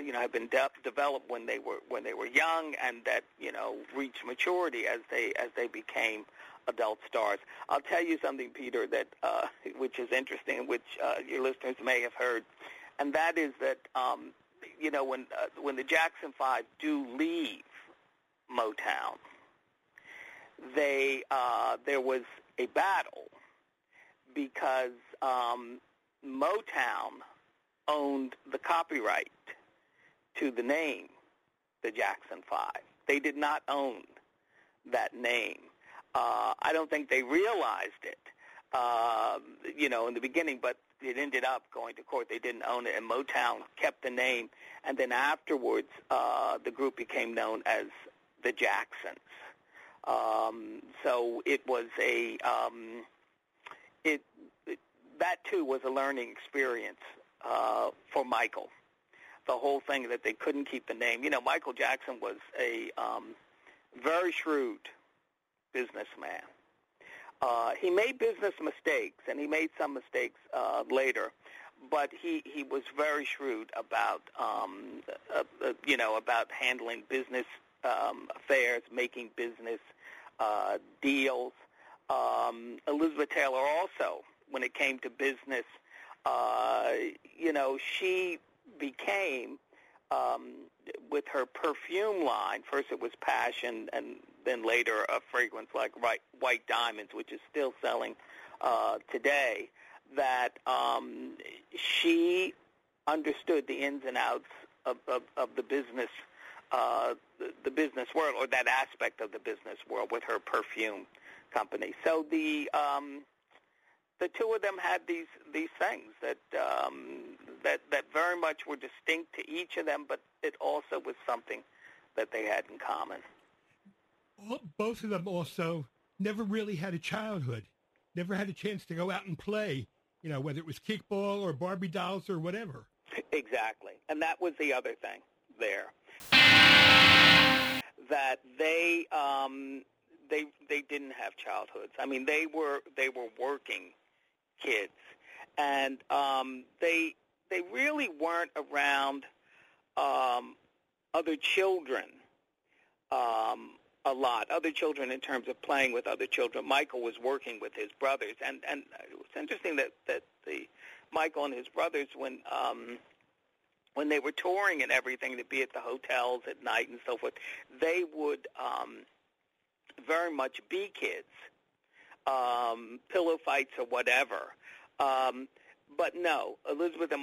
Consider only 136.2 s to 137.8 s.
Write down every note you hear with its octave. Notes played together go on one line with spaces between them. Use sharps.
C4 D4